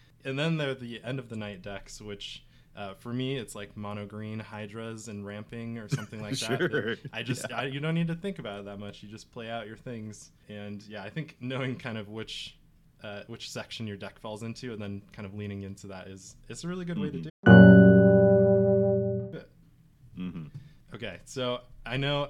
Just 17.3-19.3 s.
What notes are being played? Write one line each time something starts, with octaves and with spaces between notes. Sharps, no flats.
F#2 A#2 G3 F#6